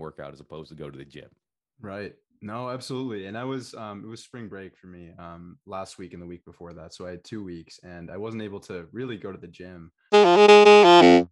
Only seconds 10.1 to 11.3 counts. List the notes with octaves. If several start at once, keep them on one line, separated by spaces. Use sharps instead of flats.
G#3
F3
G#3
G#3
G#3
F3
F2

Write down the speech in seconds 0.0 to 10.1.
workout as opposed to go to the gym. Right. No, absolutely. And I was um it was spring break for me um last week and the week before that. So I had 2 weeks and I wasn't able to really go to the gym.